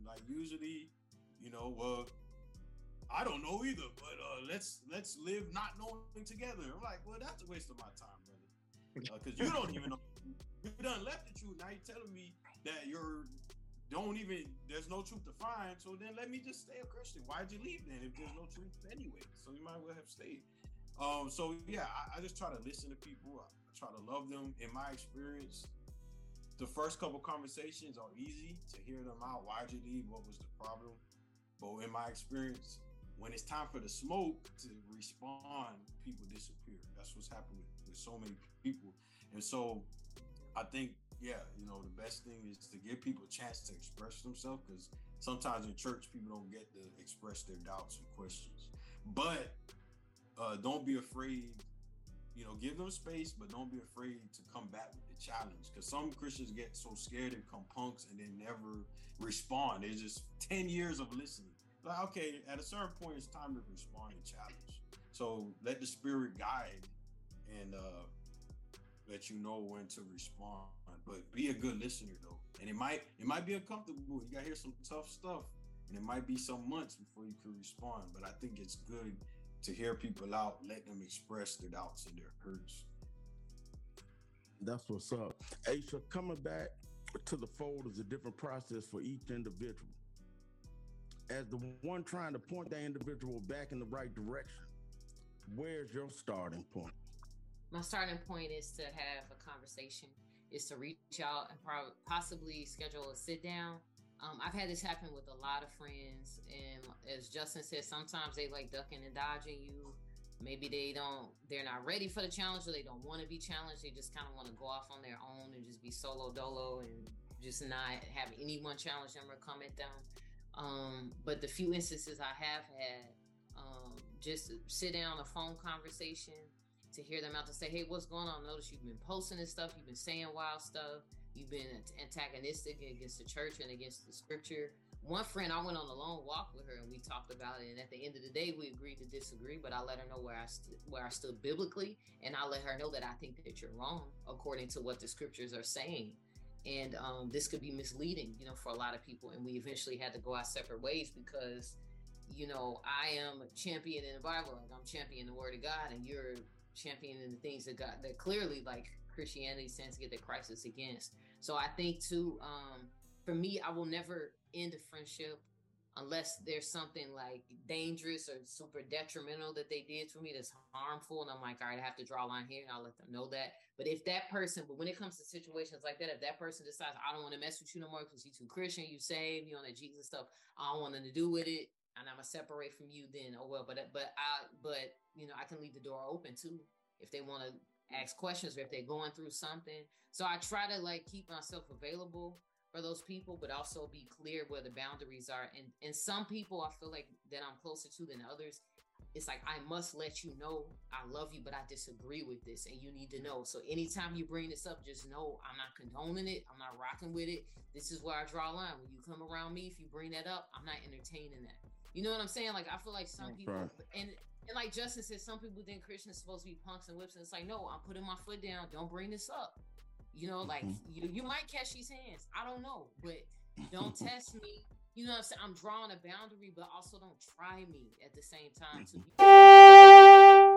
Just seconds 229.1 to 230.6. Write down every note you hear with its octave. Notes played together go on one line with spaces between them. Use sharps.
G4